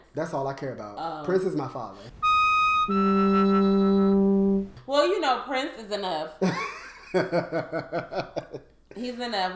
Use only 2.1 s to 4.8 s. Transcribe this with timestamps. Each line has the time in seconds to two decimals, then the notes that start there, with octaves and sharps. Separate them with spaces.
2.22 D#6
2.89 G3 E6